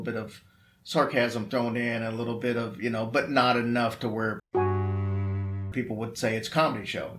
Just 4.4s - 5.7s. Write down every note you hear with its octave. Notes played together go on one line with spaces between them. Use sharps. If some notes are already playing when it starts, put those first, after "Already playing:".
G2 F#4 G#5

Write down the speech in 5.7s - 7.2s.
people would say it's a comedy show.